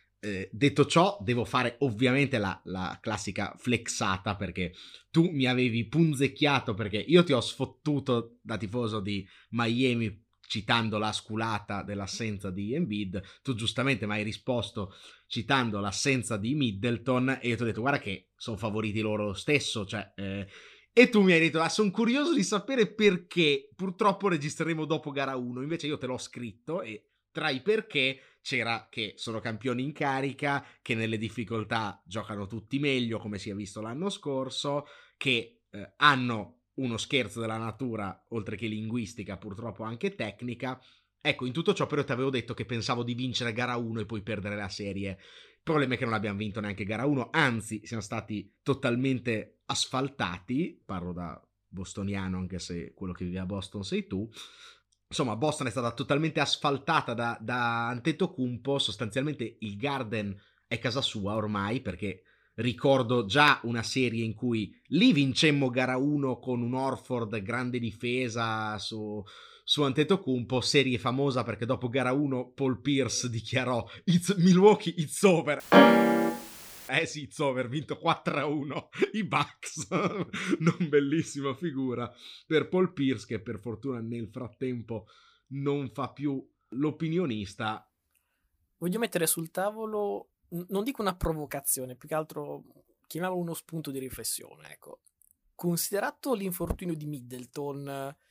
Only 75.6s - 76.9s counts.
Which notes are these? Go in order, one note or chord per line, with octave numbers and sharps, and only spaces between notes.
E3 G3 A#3 C#4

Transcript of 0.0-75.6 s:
Eh, detto ciò, devo fare ovviamente la, la, classica flexata perché tu mi avevi punzecchiato perché io ti ho sfottuto da tifoso di Miami citando la sculata dell'assenza di Embiid, tu giustamente mi hai risposto citando l'assenza di Middleton e io ti ho detto guarda che sono favoriti loro stesso, cioè... Eh, e tu mi hai detto, ah, sono curioso di sapere perché. Purtroppo registreremo dopo gara 1. Invece io te l'ho scritto e tra i perché c'era che sono campioni in carica, che nelle difficoltà giocano tutti meglio, come si è visto l'anno scorso, che eh, hanno uno scherzo della natura, oltre che linguistica, purtroppo anche tecnica. Ecco, in tutto ciò però ti avevo detto che pensavo di vincere gara 1 e poi perdere la serie. Il problema è che non abbiamo vinto neanche gara 1, anzi siamo stati totalmente asfaltati, parlo da bostoniano anche se quello che vive a Boston sei tu, insomma, Boston è stata totalmente asfaltata da, da Antetokounmpo, sostanzialmente il Garden è casa sua ormai perché ricordo già una serie in cui lì vincemmo gara 1 con un Orford grande difesa su, su Antetokounmpo, serie famosa perché dopo gara 1 Paul Pierce dichiarò it's Milwaukee it's over,